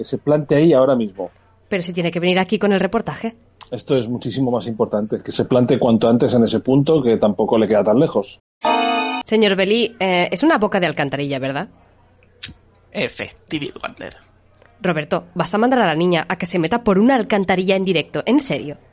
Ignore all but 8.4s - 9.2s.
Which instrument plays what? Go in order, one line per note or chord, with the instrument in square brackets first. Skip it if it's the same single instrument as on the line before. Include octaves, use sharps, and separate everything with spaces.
[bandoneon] A#3 [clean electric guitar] C4 A5 [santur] D#4 E6 [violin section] A4 F#5 D#6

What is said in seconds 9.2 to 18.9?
Señor Belí, eh, es una boca de alcantarilla, ¿verdad? Efectivo, Wandler. Roberto, vas a mandar a la niña a que se meta por una alcantarilla en directo, en serio.